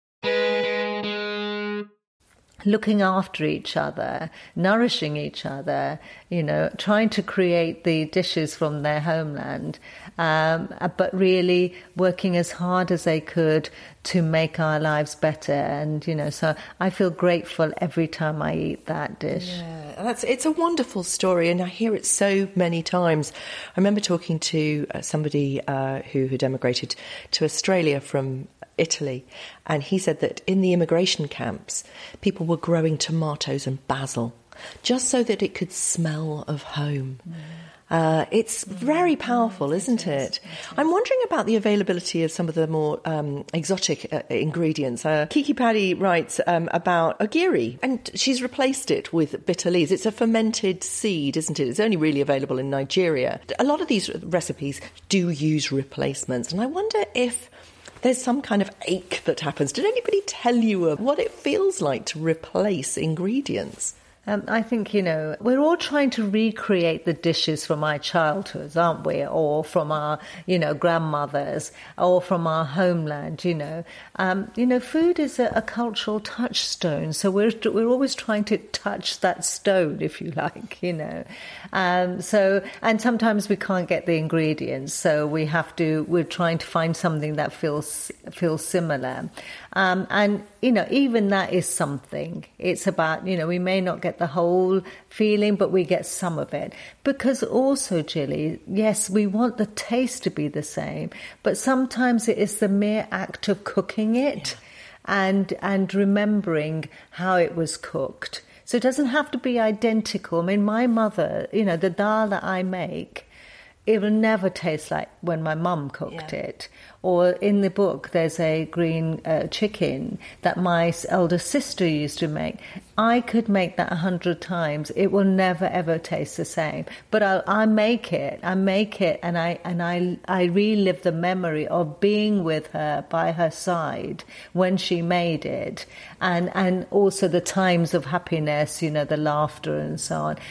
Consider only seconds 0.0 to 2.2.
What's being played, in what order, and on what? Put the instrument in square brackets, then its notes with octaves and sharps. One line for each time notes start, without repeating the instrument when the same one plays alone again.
[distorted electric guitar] G#3 [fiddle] B4
[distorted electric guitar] G#3
G#3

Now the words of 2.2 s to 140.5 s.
looking after each other, nourishing each other, you know, trying to create the dishes from their homeland, um, but really working as hard as they could to make our lives better. And, you know, so I feel grateful every time I eat that dish. Yeah, that's, it's a wonderful story, and I hear it so many times. I remember talking to uh, somebody uh, who had emigrated to Australia from Italy, and he said that in the immigration camps, people were growing tomatoes and basil just so that it could smell of home. Mm. Uh, it's very powerful, isn't it? I'm wondering about the availability of some of the more um, exotic uh, ingredients. Uh, Kiki Paddy writes um, about ogiri, and she's replaced it with bitter leaves. It's a fermented seed, isn't it? It's only really available in Nigeria. A lot of these recipes do use replacements, and I wonder if there's some kind of ache that happens. Did anybody tell you what it feels like to replace ingredients? Um, I think, you know, we're all trying to recreate the dishes from our childhoods, aren't we? Or from our, you know, grandmothers or from our homeland, you know. Um, you know, food is a, a, cultural touchstone. So we're, we're always trying to touch that stone, if you like, you know. Um, so, and sometimes we can't get the ingredients. So we have to, we're trying to find something that feels, feels similar. Um, and, you know, even that is something. It's about, you know, we may not get the whole feeling, but we get some of it. Because also, Gilly, yes, we want the taste to be the same, but sometimes it is the mere act of cooking it yeah. and, and remembering how it was cooked. So it doesn't have to be identical. I mean, my mother, you know, the dal that I make, it will never taste like when my mum cooked yeah. it. Or in the book, there's a green uh, chicken that my elder sister used to make. I could make that a hundred times. It will never ever taste the same. But I, I make it. I make it, and I and I I relive the memory of being with her by her side when she made it, and and also the times of happiness. You know, the laughter and so on.